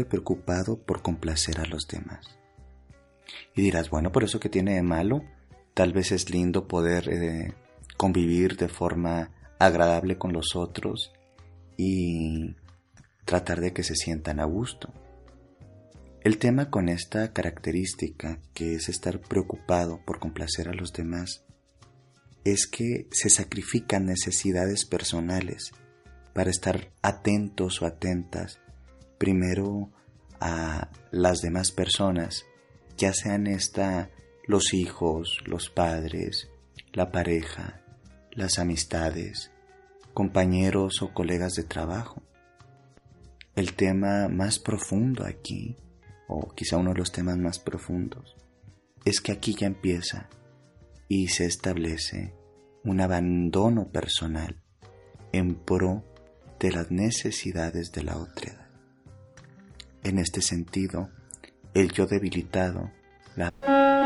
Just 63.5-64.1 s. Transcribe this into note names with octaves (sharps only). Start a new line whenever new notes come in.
C#4